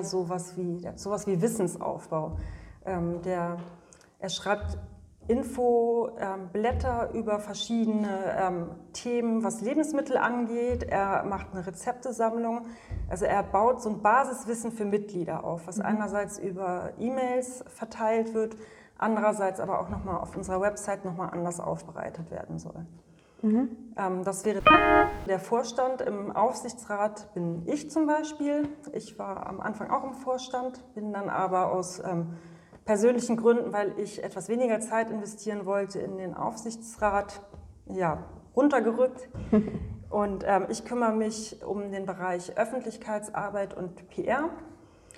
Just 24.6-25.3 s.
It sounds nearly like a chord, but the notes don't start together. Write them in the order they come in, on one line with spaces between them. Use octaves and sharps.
D#5 D#4 F4 G#4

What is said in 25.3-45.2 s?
der Vorstand. Im Aufsichtsrat bin ich zum Beispiel. Ich war am Anfang auch im Vorstand, bin dann aber aus ähm, persönlichen Gründen, weil ich etwas weniger Zeit investieren wollte, in den Aufsichtsrat ja, runtergerückt. Und ähm, ich kümmere mich um den Bereich Öffentlichkeitsarbeit und PR.